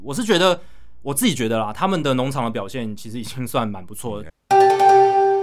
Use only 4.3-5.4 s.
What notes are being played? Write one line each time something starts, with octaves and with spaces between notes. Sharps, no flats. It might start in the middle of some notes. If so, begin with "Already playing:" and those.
G4
A5
A4
G5
G4